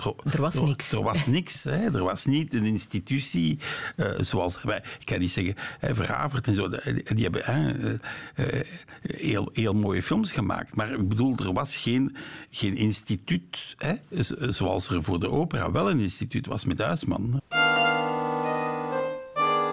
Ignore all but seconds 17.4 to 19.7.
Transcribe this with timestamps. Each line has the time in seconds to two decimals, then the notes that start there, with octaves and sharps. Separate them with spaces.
17.53 D#3 B3 D4 F5
18.44 D#5
18.91 C5
19.36 D#3 B3 D4 G#4 D5